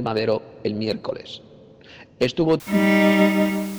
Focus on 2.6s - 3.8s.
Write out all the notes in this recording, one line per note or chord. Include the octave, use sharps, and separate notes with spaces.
G3 D#4